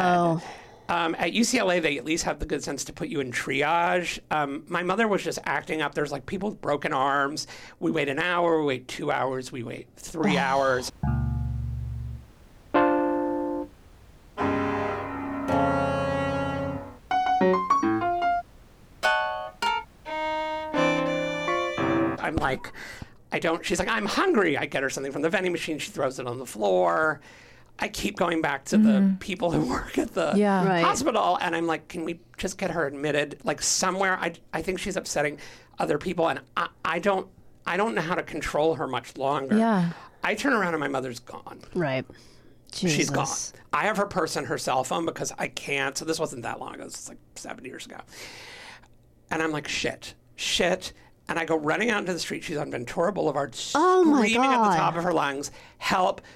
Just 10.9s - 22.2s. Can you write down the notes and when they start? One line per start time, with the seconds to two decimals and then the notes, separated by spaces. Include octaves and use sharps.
11.03 C#2 A#2
12.74 D4 F4 C5 A5
14.38 G1 C#2 F#2 G3 G#3
15.48 F2 C#3 C#4
17.11 F#5
17.26 F#5
17.41 F#3
17.53 C6
17.70 C#6
17.83 A2
18.01 F4
18.22 F5
19.03 C#5 D#5 F#5 A5
19.62 A4 A#4
20.05 D#4
20.74 E3 C4 D4 C5 D5 D#5
21.07 D5
21.48 F4 C#6 B6
21.77 G1 C3 E4 C#5